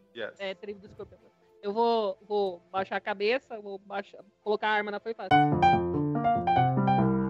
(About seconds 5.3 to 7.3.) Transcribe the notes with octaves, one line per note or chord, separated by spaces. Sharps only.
D3 F#5
F2
G5
F2
D3
A#3
F5
F2
G5
C3 F#5
G3
G5
C2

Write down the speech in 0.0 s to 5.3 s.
Yes. É, tribo do escorpião. Eu vou, vou baixar a cabeça, vou baixar, colocar a arma na frente e falar,